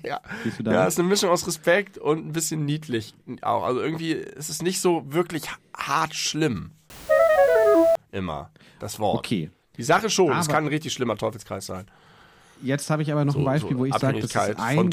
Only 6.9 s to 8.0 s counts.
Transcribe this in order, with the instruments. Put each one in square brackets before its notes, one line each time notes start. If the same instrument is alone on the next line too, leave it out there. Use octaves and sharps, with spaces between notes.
[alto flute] C#5 [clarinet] D#5
[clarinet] E5
D#5
[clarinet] C#5 [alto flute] F#5
[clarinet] B4 [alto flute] E5
[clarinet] A4
G#4
E4